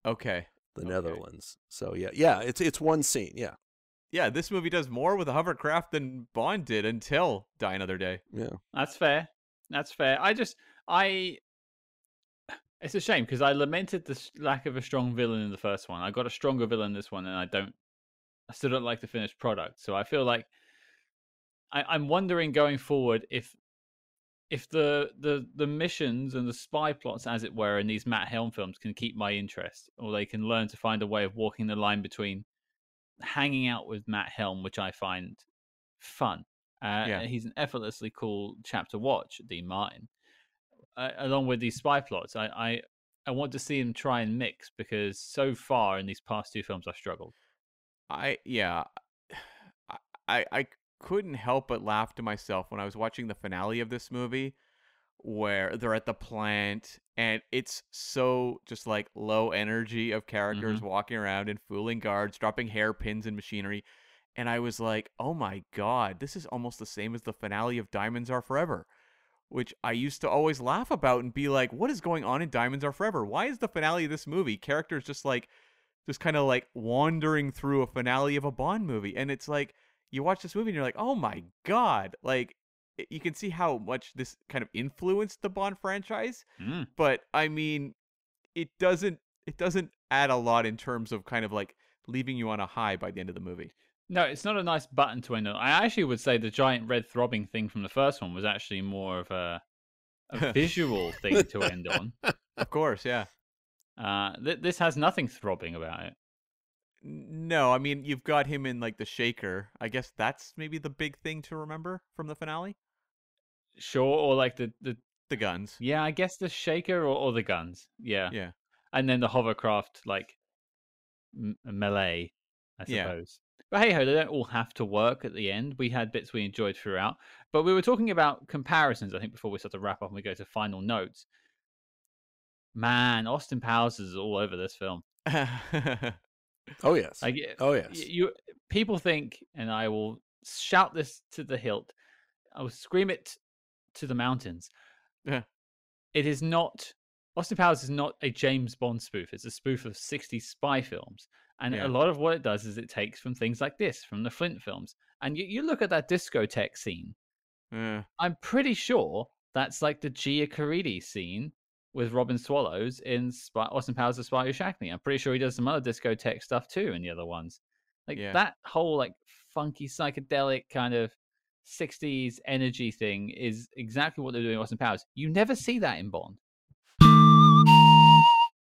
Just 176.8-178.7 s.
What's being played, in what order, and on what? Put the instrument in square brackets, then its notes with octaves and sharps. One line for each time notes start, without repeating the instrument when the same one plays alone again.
[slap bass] D#3 A3 [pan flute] D6
[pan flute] A#5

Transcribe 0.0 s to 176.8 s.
Okay. the Okay. Netherlands. So yeah, yeah. It's it's one scene. Yeah, Yeah, this movie does more with a hovercraft than Bond did until Die Another Day. yeah. That's fair. That's fair. I just I it's a shame because I lamented the lack of a strong villain in the first one. I got a stronger villain in this one, and I don't. I still don't like the finished product. So I feel like I, I'm wondering going forward if if the the the missions and the spy plots, as it were, in these Matt Helm films can keep my interest, or they can learn to find a way of walking the line between hanging out with Matt Helm, which I find fun. Uh, Yeah. He's an effortlessly cool chap to watch, Dean Martin. Uh, along with these spy plots, I, I I want to see him try and mix because so far in these past two films I've struggled. I yeah, I- I I couldn't help but laugh to myself when I was watching the finale of this movie, where they're at the plant and it's so just like low energy of characters mm-hmm. walking around and fooling guards, dropping hairpins and machinery, and I was like, oh my god, this is almost the same as the finale of Diamonds Are Forever. Which I used to always laugh about and be like, what is going on in Diamonds Are Forever? Why is the finale of this movie characters just like just kind of like wandering through a finale of a Bond movie. And it's like you watch this movie and you're like, oh my god, like you can see how much this kind of influenced the Bond franchise. Mm. But I mean, it doesn't it doesn't add a lot in terms of kind of like leaving you on a high by the end of the movie. No, it's not a nice button to end on. I actually would say the giant red throbbing thing from the first one was actually more of a, a visual thing to end on. Of course, yeah. Uh, th- this has nothing throbbing about it. No, I mean you've got him in like the shaker. I guess that's maybe the big thing to remember from the finale. Sure, or like the, the The guns. yeah, I guess the shaker or, or the guns. Yeah. Yeah. and then the hovercraft like m- melee, I Yeah. suppose. But hey ho, they don't all have to work at the end. We had bits we enjoyed throughout, but we were talking about comparisons. I think before we start to wrap up and we go to final notes. Man, Austin Powers is all over this film. Oh yes. Like, oh yes. you people think, and I will shout this to the hilt. I will scream it to the mountains. Yeah. It is not. Austin Powers is not a James Bond spoof. It's a spoof of 60s spy films. And Yeah. a lot of what it does is it takes from things like this, from the Flint films. And you, you look at that discotheque scene, Eh, I'm pretty sure that's like the Gia Caridi scene with Robin Swallows in Spy- Austin Powers: of Spy Who Shagged Me. I'm pretty sure he does some other discotheque stuff too in the other ones. Like Yeah. that whole like funky psychedelic kind of 60s energy thing is exactly what they're doing in Austin Powers. You never see that in Bond.